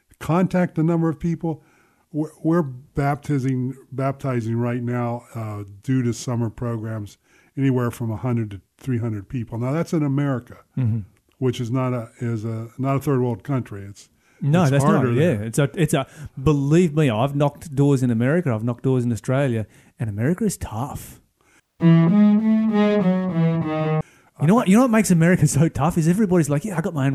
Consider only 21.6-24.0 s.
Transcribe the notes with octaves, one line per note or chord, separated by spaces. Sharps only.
E3
G#3
A3
G#3
F#3
E3
D#3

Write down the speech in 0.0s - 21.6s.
Contact a number of people. We're, we're baptizing baptizing right now uh, due to summer programs anywhere from 100 to 300 people. Now that's in America, Mhm. which is not a is a not a third world country. It's No, it's that's not. Yeah, it's a, it's a. Believe me, I've knocked doors in America. I've knocked doors in Australia, and America is tough.